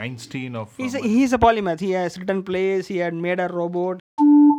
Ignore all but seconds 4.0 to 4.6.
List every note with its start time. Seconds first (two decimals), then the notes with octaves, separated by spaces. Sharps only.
4.19 D4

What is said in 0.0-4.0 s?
Einstein of He's a, he's a polymath. He has written plays. He had made a robot.